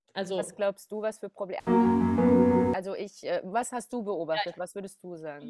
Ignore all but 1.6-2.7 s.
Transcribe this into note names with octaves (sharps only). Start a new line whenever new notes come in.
F#3 A#3
F#2
F#2
F#2 B3
F#3
F#3